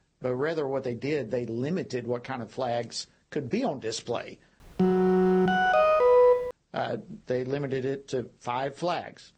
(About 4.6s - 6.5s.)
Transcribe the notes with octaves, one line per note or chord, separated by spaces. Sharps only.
F#3
F#5
D#5
B4